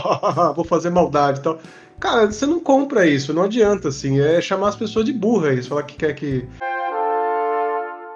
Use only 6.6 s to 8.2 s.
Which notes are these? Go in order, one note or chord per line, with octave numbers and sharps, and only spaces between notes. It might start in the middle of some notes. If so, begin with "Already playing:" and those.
Already playing: F4 C5 G5
D4 F4 A4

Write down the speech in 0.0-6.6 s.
vou fazer maldade e tal. Cara, você não compra isso, não adianta, assim, é chamar as pessoas de burra isso, falar que quer que.